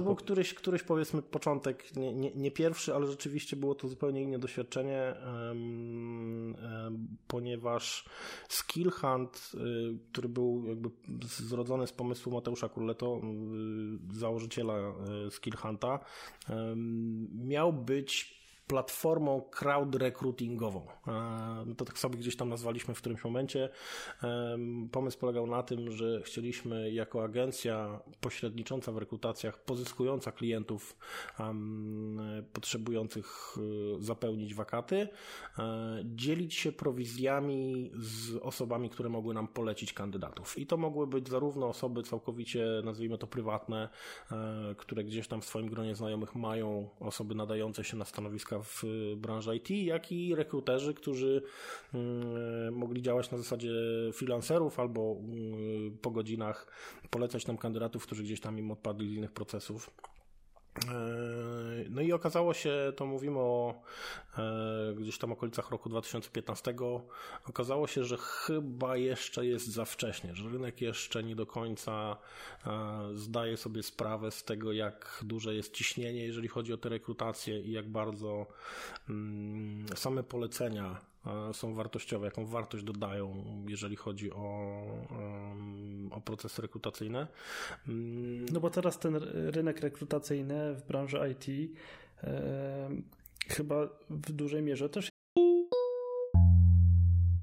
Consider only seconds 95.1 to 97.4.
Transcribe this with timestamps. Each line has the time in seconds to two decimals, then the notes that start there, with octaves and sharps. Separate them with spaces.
95.37 F4
95.72 B4
96.34 F2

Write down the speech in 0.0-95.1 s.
był któryś, któryś powiedzmy początek, nie, nie, nie, pierwszy, ale rzeczywiście było to zupełnie inne doświadczenie, um, um, ponieważ Skill Hunt, y, który był jakby zrodzony z pomysłu Mateusza Kurleto, y, założyciela y, Skill Hunta, miał być platformą crowd recruitingową. E, to tak sobie gdzieś tam nazwaliśmy w którymś momencie. E, pomysł polegał na tym, że chcieliśmy jako agencja pośrednicząca w rekrutacjach, pozyskująca klientów potrzebujących e, zapełnić wakaty, dzielić się prowizjami z osobami, które mogły nam polecić kandydatów. I to mogły być zarówno osoby całkowicie, nazwijmy to prywatne, które gdzieś tam w swoim gronie znajomych mają osoby nadające się na stanowiska w branży IT, jak i rekruterzy, którzy mm, mogli działać na zasadzie freelancerów albo mm, po godzinach polecać nam kandydatów, którzy gdzieś tam im odpadli z innych procesów. E, no i okazało się, to mówimy o e, gdzieś tam okolicach roku 2015, okazało się, że chyba jeszcze jest za wcześnie, że rynek jeszcze nie do końca e, zdaje sobie sprawę z tego, jak duże jest ciśnienie, jeżeli chodzi o te rekrutacje i jak bardzo mm, same polecenia są wartościowe, jaką wartość dodają, jeżeli chodzi o, o procesy rekrutacyjne. Mm. No bo teraz ten rynek rekrutacyjny w branży IT chyba w dużej mierze też